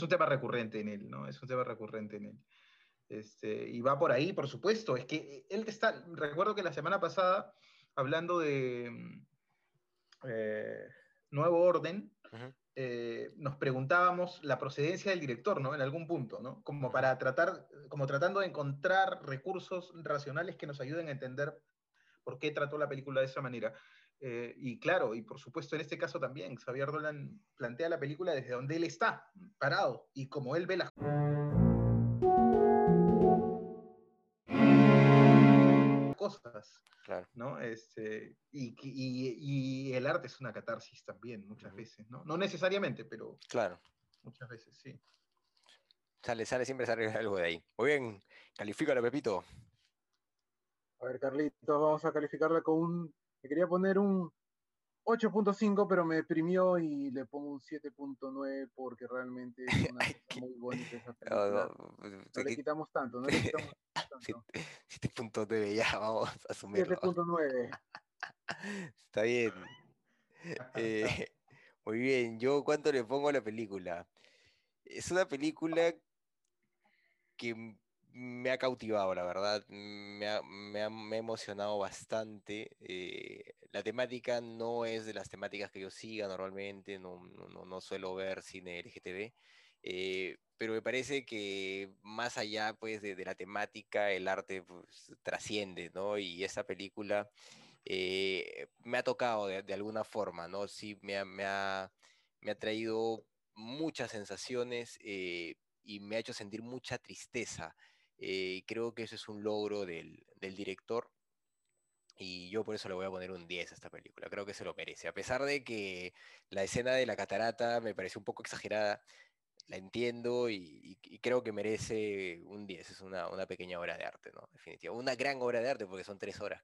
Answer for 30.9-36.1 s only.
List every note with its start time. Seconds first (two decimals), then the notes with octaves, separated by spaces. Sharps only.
31.01 D3
31.49 A#1
32.22 F#4
32.37 A#3
32.53 G#4
32.87 F3
33.08 A3
33.21 F#4
34.52 C#3 G#3 A3 C#4 F4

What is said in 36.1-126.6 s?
cosas, Claro. ¿no? Este, y, y- y el arte es una catarsis también, muchas Ujú. veces, ¿no? No necesariamente, pero Claro. muchas veces, sí. Sale, sale, siempre sale algo de ahí. Muy bien, califícalo, Pepito. A ver, Carlitos, vamos a calificarla con un... Me quería poner un 8.5, pero me deprimió y le pongo un 7.9 porque realmente es una Ay, cosa muy bonita esa No, película. no, No le quitamos tanto, no le quitamos tanto. 7.9 ya, vamos a asumirlo. 7.9. Está bien. Eh, muy bien, yo cuánto le pongo a la película. Es una película que me ha cautivado, la verdad. Me ha, me ha- me ha emocionado bastante. eh, la temática no es de las temáticas que yo siga normalmente, no, no, no- no suelo ver cine LGTB. eh, pero me parece que más allá pues, de, de la temática, el arte pues, trasciende, ¿no? Y esa película eh, me ha tocado de, de alguna forma, ¿no? Sí, me ha, me ha, me ha traído muchas sensaciones eh, y me ha hecho sentir mucha tristeza. Eh, y creo que eso es un logro del, del director. Y yo por eso le voy a poner un 10 a esta película. Creo que se lo merece. A pesar de que la escena de la catarata me pareció un poco exagerada, la entiendo y, creo que merece un 10. Es una, pequeña obra de arte, ¿no? Definitivamente. Una gran obra de arte porque son tres horas